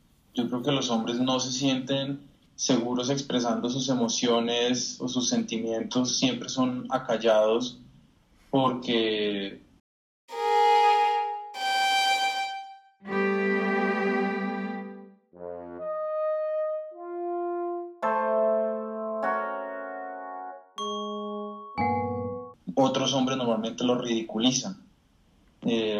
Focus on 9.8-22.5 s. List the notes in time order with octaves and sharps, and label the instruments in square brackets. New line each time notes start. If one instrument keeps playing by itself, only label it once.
[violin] G#4 A#4
G5
[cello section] G3 A3 B3 G4
[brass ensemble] F2
D#5
F4
[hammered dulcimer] A3 C5 E5 A5
C#4 F#4 A#4
[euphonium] G#3 [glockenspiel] C#6
[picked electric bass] A#1 G2 A#3 [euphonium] B3 [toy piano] F#5 G#5